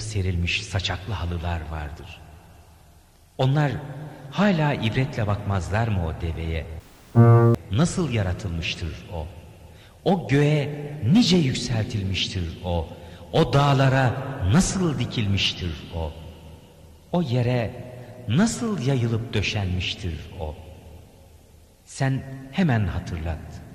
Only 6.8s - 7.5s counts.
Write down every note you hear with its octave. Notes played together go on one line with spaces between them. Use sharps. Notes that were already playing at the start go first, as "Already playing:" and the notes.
A#2